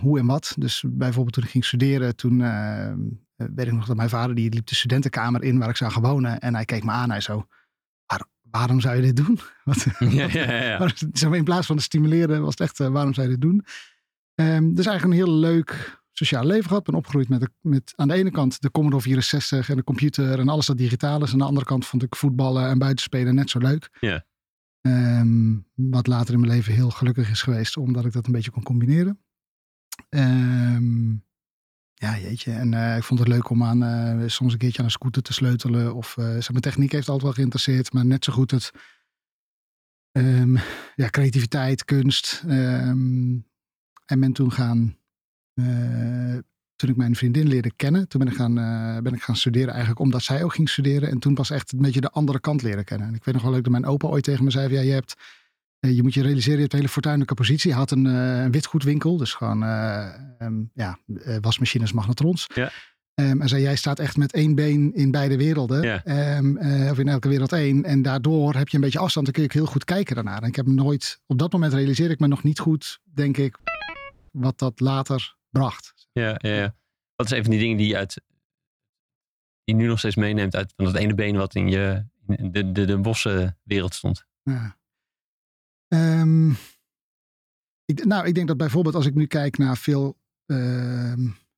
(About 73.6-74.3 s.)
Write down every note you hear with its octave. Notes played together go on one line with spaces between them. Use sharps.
E5
D#5
G#5
E4
C#5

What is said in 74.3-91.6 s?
wat dat later bracht. Ja, ja, ja. Wat is een van die dingen die je uit je nu nog steeds meeneemt uit van dat ene been wat in je in de, de, de bossenwereld stond? Ja. Ehm, ik, nou, ik denk dat bijvoorbeeld als ik nu kijk naar veel ehm,